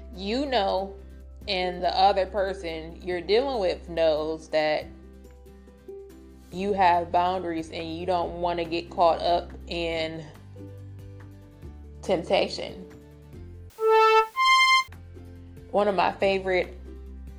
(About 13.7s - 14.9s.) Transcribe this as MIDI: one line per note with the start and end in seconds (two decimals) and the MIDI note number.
13.80 14.19 69
14.37 14.80 84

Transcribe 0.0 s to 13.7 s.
you know and the other person you're dealing with knows that you have boundaries and you don't want to get caught up in temptation.